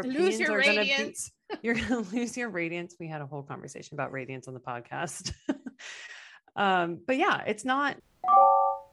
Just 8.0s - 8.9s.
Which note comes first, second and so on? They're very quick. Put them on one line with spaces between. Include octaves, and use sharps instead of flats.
F#5 D6 G5 C#5 A5